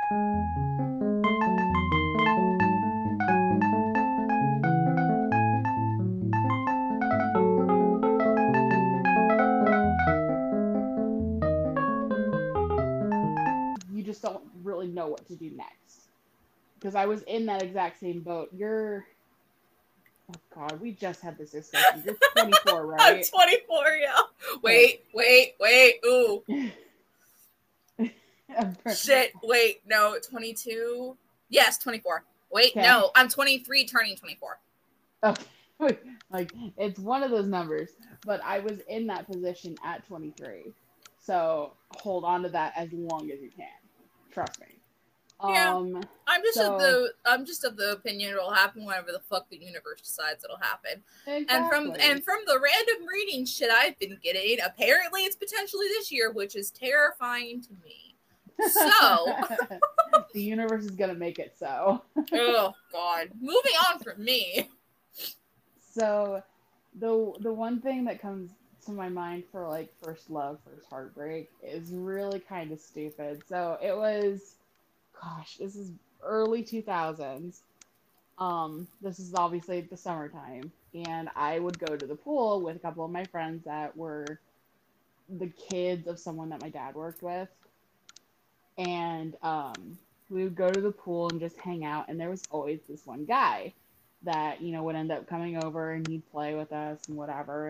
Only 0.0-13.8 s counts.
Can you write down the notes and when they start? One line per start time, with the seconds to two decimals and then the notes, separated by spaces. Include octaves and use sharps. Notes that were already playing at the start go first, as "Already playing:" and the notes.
Already playing: G#5
0.11 G#3
0.34 E2
0.56 C#3
0.79 C4
1.01 G#3
1.24 A3 C6
1.41 A5
1.47 F#3
1.58 A5
1.69 E2
1.75 C6
1.92 D#3 C6
2.15 A3 C6
2.26 A5
2.37 F#3
2.60 G#2 A5
2.83 A3
3.05 G#2
3.20 F#5
3.28 F#3 G#5
3.51 G#2
3.62 A5
3.73 A3
3.95 C4 A5
4.18 A3
4.29 G#5
4.41 C#3
4.63 E3 F#5
4.86 C4
4.97 F#5
5.09 A3
5.31 A2 G#5
5.54 C4
5.65 A5
5.77 A2
5.99 F#3
6.22 A2
6.33 A5
6.44 C4
6.50 C6
6.67 C4 A5
6.90 A3
7.01 F#5
7.11 G#2 E5
7.20 F#5
7.35 F#3 A4
7.58 C4
7.69 G#4
7.80 A3
8.03 C4 A4
8.20 E5
8.26 A3
8.37 G#5
8.48 C3
8.54 A5
8.71 F#3 A5
8.94 C4
9.05 G#5
9.16 A3
9.30 E5
9.39 C4 F#5
9.61 G#3
9.67 E5
9.72 F#5
9.84 E2
9.99 F#5
10.07 D#3 E5
10.29 C4
10.52 G#3
10.75 C4
10.97 A3
11.20 E2
11.42 D#3 D#5
11.65 C4
11.77 C#5
11.88 A3
12.10 G#3 C5
12.33 D#3 C5
12.55 E2 G#4
12.70 G#4
12.78 C3 E5
13.01 G#3
13.12 A5
13.23 D#3
13.37 G#5
13.46 C4 A5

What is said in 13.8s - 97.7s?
you just don't really know what to do next. Because I was in that exact same boat. You're. Oh God, we just had this discussion. You're 24, right? I'm 24, yeah. Wait, wait, wait. Ooh. Shit. Wait, no, 22. Yes, 24. Wait, Okay. no, I'm 23 turning 24. Okay. like it's one of those numbers, but I was in that position at 23. So hold on to that as long as you can. Trust me. Yeah. Um, I'm just So- of the I'm just of the opinion it'll happen whenever the fuck the universe decides it'll happen. Exactly. And from and from the random reading shit I've been getting, apparently it's potentially this year, which is terrifying to me. So the universe is gonna make it so. oh god. Moving on from me. So the the one thing that comes to my mind for like first love, first heartbreak is really kind of stupid. So it was gosh, this is early 2000s. Um this is obviously the summertime and I would go to the pool with a couple of my friends that were the kids of someone that my dad worked with. And um we would go to the pool and just hang out and there was always this one guy that you know would end up coming over and he'd play with us and whatever